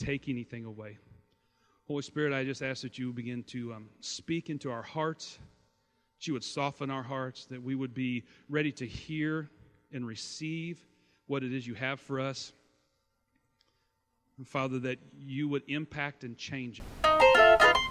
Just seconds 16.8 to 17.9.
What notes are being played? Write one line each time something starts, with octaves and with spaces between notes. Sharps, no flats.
D#4
C5 A#5
F4 A4 E5
D#4 F4 A4 B4
C6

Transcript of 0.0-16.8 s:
take anything away. Holy Spirit, I just ask that you begin to um, speak into our hearts, that you would soften our hearts, that we would be ready to hear and receive what it is you have for us. And Father, that you would impact and change